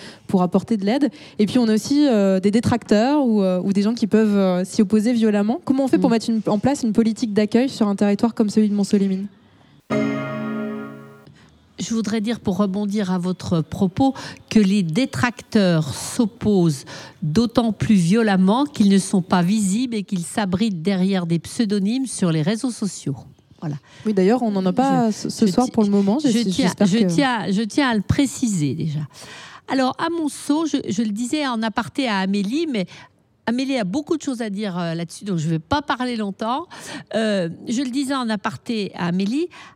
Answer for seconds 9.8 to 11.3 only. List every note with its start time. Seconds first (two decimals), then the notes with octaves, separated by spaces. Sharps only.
9.90 A2 C#3 D#5 C7